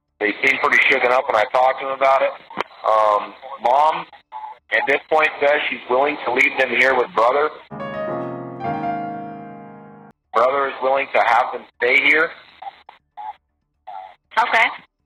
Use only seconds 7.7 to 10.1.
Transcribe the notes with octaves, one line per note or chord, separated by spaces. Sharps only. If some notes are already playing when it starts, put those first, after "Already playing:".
Already playing: D#2 C#3 G#3
C#5
D#5
C3 F3 A#3 C#4
G5
G#2 D#3 A#3 C#4 F5
G5
F5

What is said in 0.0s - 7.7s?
They seem pretty shooken up when I talk to them about it. Um, Mom, at this point, says she's willing to leave them here with brother.